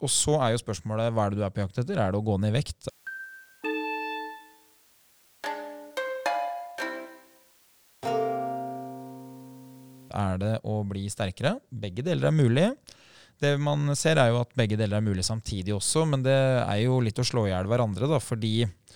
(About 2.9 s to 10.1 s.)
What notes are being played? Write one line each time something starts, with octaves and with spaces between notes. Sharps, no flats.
G6
D#4 A4 A5 E7
G#3 D4
C5
D5 F5 G#5 B5
G3 C4 E4
C3 A#3 A#4